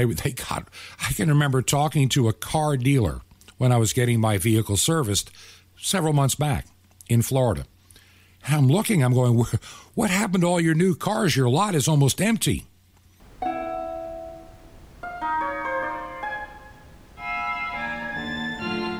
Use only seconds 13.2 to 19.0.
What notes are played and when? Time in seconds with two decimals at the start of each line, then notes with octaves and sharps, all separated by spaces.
13.42 E4 F#5
15.03 F5
15.21 D#4
15.41 C#5
15.65 C5
15.83 D5
16.23 G#5
17.19 F5 G#5 B5 E6
17.75 D#2 D5 G#5 A#5
18.12 D#2 D3 A6
18.58 A2 D3 F#3 F4 F6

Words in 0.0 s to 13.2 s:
they got I can remember talking to a car dealer when I was getting my vehicle serviced several months back in Florida. I'm looking, I'm going, what happened to all your new cars? Your lot is almost empty.